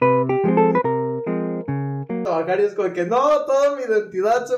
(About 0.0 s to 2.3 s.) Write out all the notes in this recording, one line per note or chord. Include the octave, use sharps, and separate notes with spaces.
C3 B4
G4
F3 G#3 C4
A4
B4
C3 A#4
F3 G#3 C4
C#3
F#3 A#3